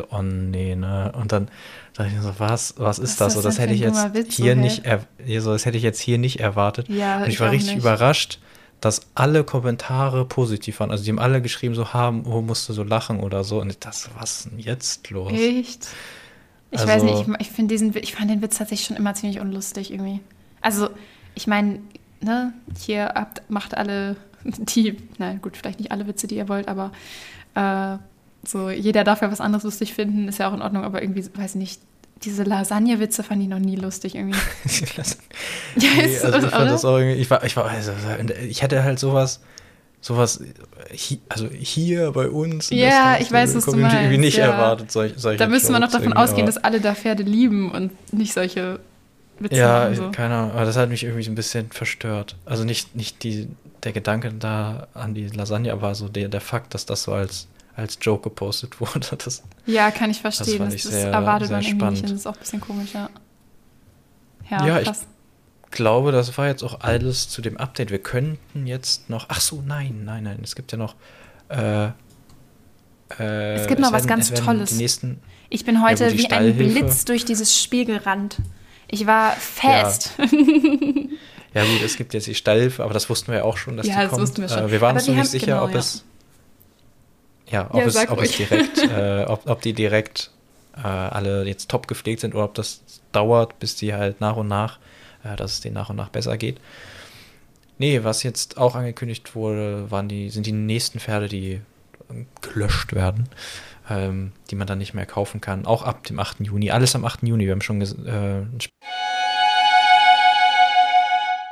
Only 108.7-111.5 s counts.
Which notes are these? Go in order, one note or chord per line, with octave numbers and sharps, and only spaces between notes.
F#5 G#5